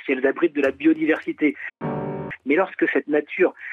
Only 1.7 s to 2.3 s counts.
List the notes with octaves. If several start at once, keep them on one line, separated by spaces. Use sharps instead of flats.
E1 D#2 D3 G3